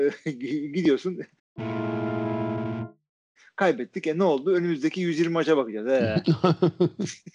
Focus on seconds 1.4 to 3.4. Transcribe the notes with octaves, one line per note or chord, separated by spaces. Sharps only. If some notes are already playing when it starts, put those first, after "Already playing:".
A#2 G#3 A3 E4 F4